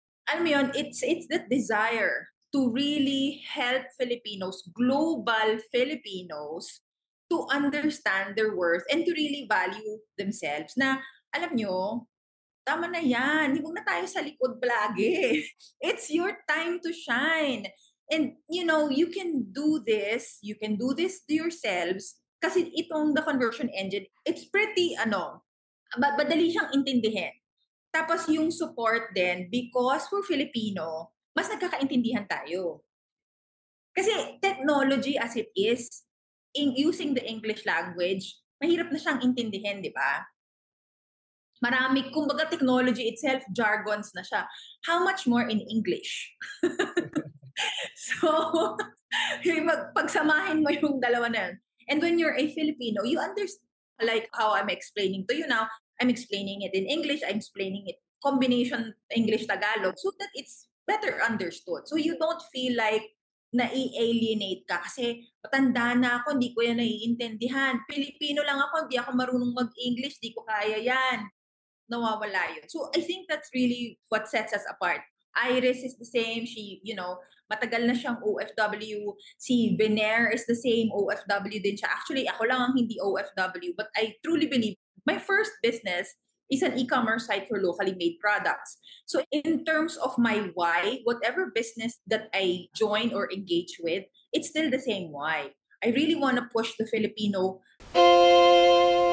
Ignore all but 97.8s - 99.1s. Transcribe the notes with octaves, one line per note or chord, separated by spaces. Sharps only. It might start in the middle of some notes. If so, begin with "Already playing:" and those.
F4 C5